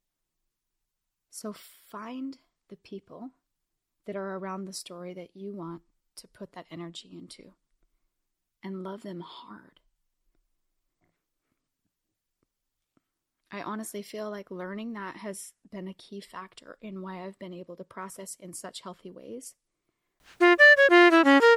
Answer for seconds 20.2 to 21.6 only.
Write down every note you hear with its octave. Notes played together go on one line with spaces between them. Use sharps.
F4
D5
C#5
F4
E4
C#4
A#4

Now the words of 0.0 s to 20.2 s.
So find the people that are around the story that you want to put that energy into and love them hard. I honestly feel like learning that has been a key factor in why I've been able to process in such healthy ways.